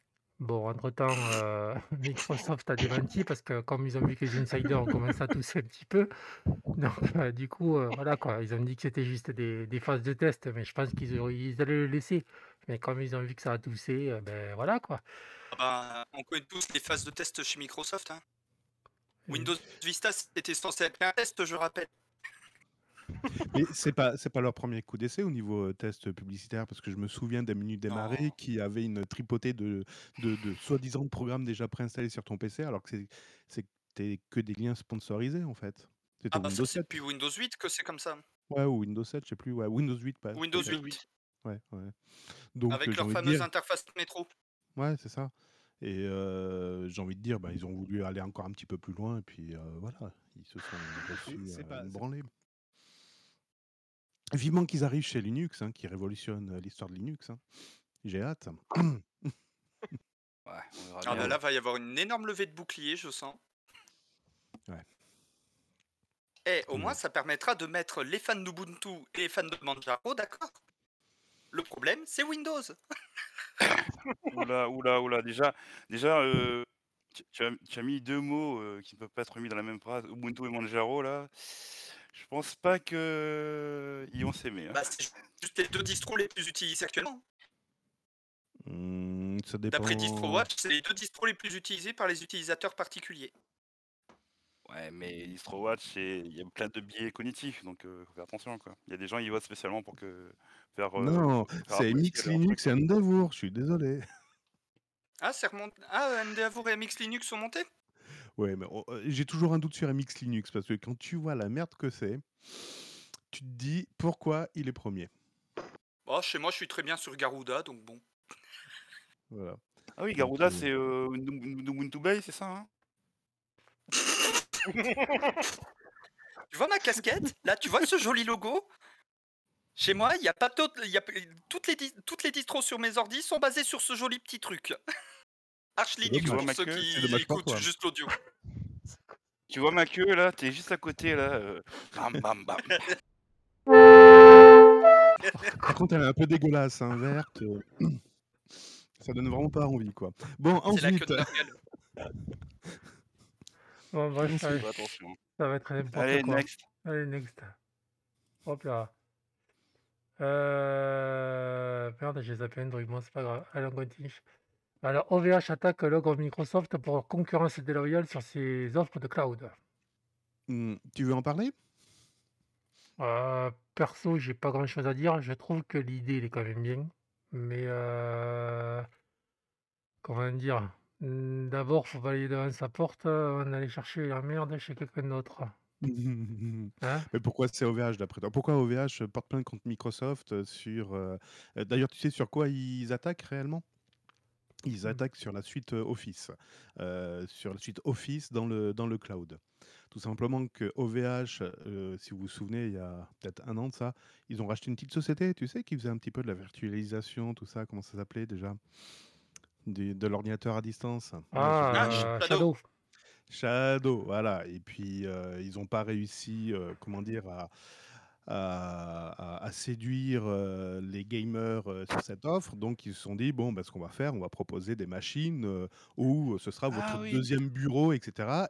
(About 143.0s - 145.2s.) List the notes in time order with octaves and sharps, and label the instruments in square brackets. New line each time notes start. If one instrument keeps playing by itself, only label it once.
[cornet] C4 [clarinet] A4
[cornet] E5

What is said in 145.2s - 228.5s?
Par contre, elle est un peu dégueulasse, hein, verte. euh, Ça donne vraiment pas envie, quoi. Bon, C'est la queue ensuite, de. Bon, bref, Attention. allez, attention. ça va être n'importe Allez, quoi. next. Allez, next. Hop là. Euh... Merde, j'ai zappé un truc. Bon, c'est pas grave. Allez, on continue. Alors, OVH attaque le logo Microsoft pour concurrence déloyale sur ses offres de cloud. Hmm, tu veux en parler? Euh, perso, j'ai pas grand chose à dire. Je trouve que l'idée, elle est quand même bien. Mais, euh, comment dire? D'abord, faut balayer devant sa porte. On allait chercher la merde chez quelqu'un d'autre. Hein? Mais pourquoi c'est OVH d'après toi? Pourquoi OVH porte plainte contre Microsoft sur... euh, D'ailleurs, tu sais sur quoi ils attaquent réellement? Ils Hmm. attaquent sur la suite euh, Office, euh, sur la suite Office dans le, dans le cloud. Tout simplement que OVH, euh, si vous vous souvenez, il y a peut-être un an de ça, ils ont racheté une petite société, tu sais, qui faisait un petit peu de la virtualisation, tout ça, comment ça s'appelait déjà? De l'ordinateur à distance. Ah, Shadow. Shadow. Shadow, voilà. Et puis, euh, ils n'ont pas réussi, comment dire, à, à- à- à séduire euh, les gamers euh, sur cette offre. Donc, ils se sont dit, bon, bah, ce qu'on va faire, on va proposer des machines euh, où ce sera votre Ah oui. deuxième bureau, etc.